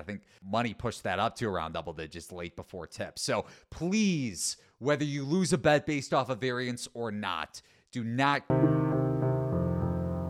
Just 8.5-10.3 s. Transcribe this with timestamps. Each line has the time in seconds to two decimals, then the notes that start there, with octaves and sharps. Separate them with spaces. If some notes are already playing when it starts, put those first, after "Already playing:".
Already playing: C3 D#3
8.63 D#3
8.92 C3
9.22 C3
9.52 F2
9.82 F2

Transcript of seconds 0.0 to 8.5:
I think money pushed that up to around double digits late before tip. So please, whether you lose a bet based off of variance or not, do not